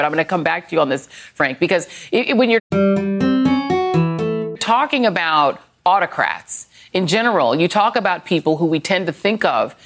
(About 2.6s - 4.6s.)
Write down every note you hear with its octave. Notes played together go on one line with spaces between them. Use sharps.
G3
G3
C4
C#4
F#4
E3
A3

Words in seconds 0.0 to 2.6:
But I'm going to come back to you on this, Frank, because it, when you're